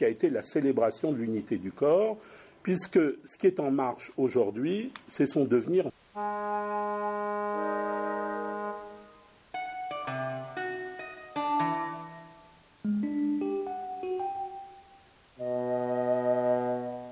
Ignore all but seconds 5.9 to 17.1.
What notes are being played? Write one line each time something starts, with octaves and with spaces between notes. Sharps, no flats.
G#3 G#5
D#4 A#4 D5
F#5
D5
C3
F#4
D#5
D4
E3
G#3
D4
G4
F#5
F#4
G5
B2 D#5